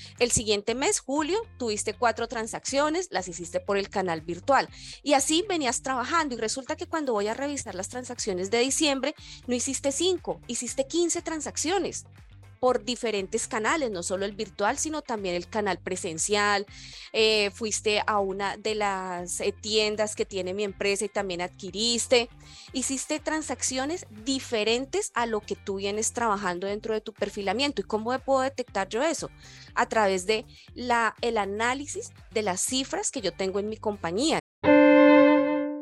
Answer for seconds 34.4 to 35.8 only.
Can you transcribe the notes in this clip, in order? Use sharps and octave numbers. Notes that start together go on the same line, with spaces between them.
D4 C5